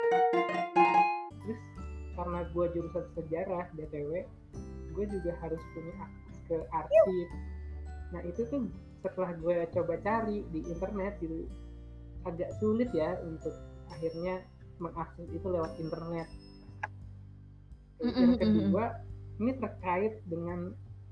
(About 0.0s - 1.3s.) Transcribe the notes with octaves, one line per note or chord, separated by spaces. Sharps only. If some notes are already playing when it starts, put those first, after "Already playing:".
Already playing: A#4
F#5
F4 F5
D#5
F5
F4 G#5
A#5
G#5